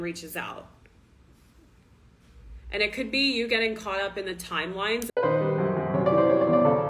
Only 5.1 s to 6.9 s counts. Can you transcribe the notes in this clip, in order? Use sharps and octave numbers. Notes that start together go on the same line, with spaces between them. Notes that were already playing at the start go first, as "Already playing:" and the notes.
B4
D#3 C5
G3
F#2
F#2
C3 C#5
D5
E3
C5
G3 C#5
D5
E2
D5
C#3 A4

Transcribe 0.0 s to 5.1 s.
reaches out. And it could be you getting caught up in the timelines